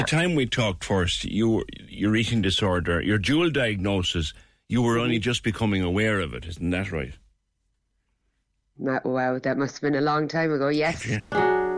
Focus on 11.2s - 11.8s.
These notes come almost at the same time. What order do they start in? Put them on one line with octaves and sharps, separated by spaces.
D4 G#4 F#3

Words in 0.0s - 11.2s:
the time we talked first, you your eating disorder, your dual diagnosis, you were only just becoming aware of it, isn't that right? Ma- Wow, that must have been a long time ago. Yes, Yeah.